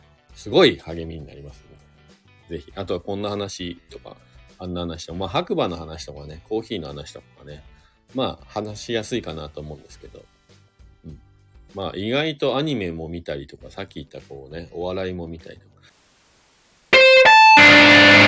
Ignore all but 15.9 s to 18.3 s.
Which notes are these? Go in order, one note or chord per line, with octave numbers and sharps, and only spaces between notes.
C5
A5
G#2 D4